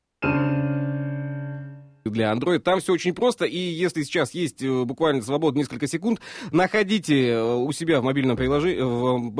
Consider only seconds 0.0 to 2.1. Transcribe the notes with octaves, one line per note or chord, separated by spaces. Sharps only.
C#3 D4 C5 F6 D#7 E7